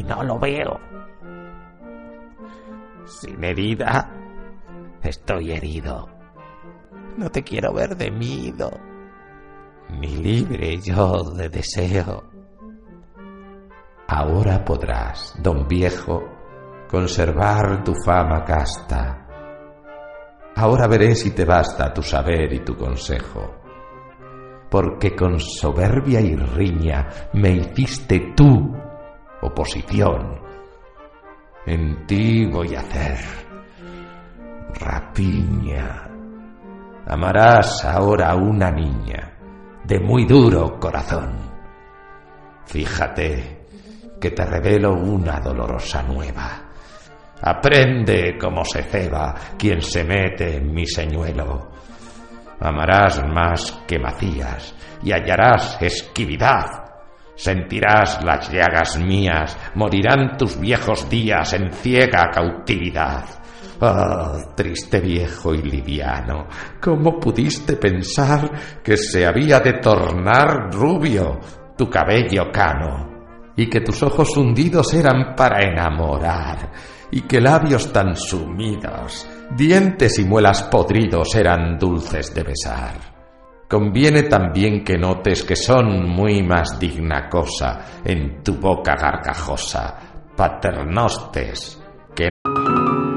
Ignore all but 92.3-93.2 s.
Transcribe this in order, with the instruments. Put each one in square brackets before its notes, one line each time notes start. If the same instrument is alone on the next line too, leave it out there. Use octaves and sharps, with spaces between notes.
[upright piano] C#3 D#6
D#6
F#3 B3 E6
D#6
C#3 D6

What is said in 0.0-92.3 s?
no lo veo. Sin herida, estoy herido. No te quiero ver de mido, ni libre yo de deseo. Ahora podrás, don viejo, conservar tu fama casta. Ahora veré si te basta tu saber y tu consejo. Porque con soberbia y riña me hiciste tú oposición. En ti voy a hacer rapiña. Amarás ahora a una niña de muy duro corazón. Fíjate que te revelo una dolorosa nueva. Aprende cómo se ceba quien se mete en mi señuelo. Amarás más que Macías y hallarás esquividad. Sentirás las llagas mías, morirán tus viejos días en ciega cautividad. Oh, triste viejo y liviano, ¿cómo pudiste pensar que se había de tornar rubio tu cabello cano? Y que tus ojos hundidos eran para enamorar, y que labios tan sumidos, dientes y muelas podridos eran dulces de besar. Conviene también que notes que son muy más digna cosa en tu boca gargajosa, paternostes, que